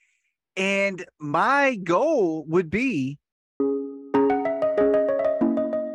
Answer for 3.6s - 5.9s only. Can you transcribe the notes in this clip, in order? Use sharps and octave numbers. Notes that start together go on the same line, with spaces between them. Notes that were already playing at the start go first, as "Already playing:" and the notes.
Already playing: C#4 G#4
C#4 G#4 A#5
F#5
E5
D#5
C#4 G#4 D#5
D#5
C#5
E5
D#5
A#3 C#4 E4
D#5
D#5